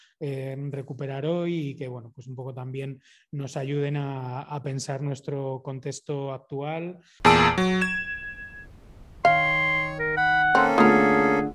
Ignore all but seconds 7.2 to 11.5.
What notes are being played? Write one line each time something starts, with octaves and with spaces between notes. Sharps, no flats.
E2 A#2 G#4 A5 E6 D7
F#3
G#6 E7
D#3 C#5 F5 C6
A#4
F#5 B5
A#3 C4 C#4 A4
D3 A3 B3 F4 G#4 A#4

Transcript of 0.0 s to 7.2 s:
eh, recuperar hoy y que, bueno, pues un poco también nos ayuden a, pensar nuestro contexto actual